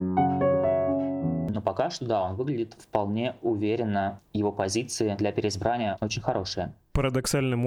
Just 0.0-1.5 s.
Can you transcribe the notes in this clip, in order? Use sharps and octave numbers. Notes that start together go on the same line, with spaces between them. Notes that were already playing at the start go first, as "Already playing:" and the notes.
Already playing: F#2
C#3 F#5
C#5
C#3
E5
C#4
E2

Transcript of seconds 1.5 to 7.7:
но пока что да, он выглядит вполне уверенно, его позиции для переизбрания очень хорошие парадоксальным